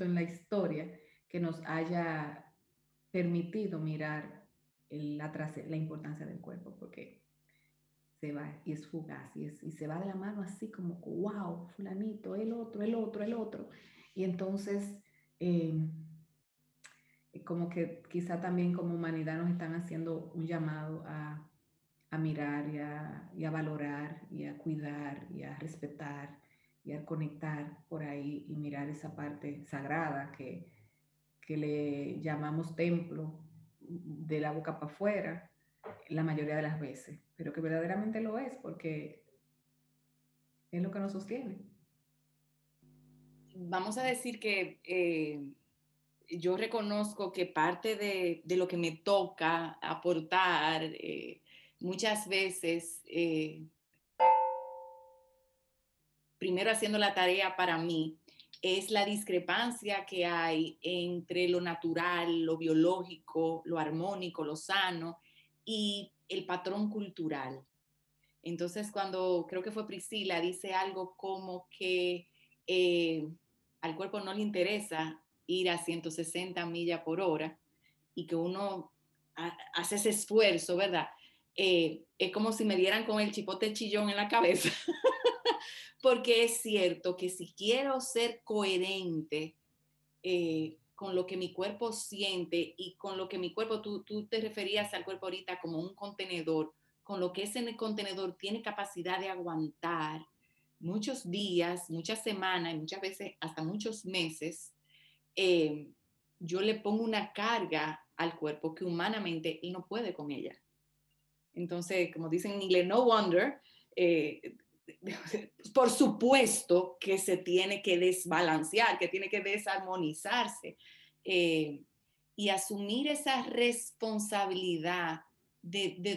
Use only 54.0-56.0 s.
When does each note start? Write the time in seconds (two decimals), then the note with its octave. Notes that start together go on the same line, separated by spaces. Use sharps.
54.20 C5 C#5 D#5 F#5 A5 A#5